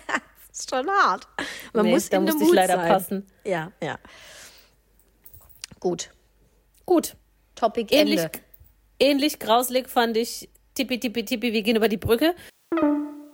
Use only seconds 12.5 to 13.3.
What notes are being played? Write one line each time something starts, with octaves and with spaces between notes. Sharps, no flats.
E4
D#5
D4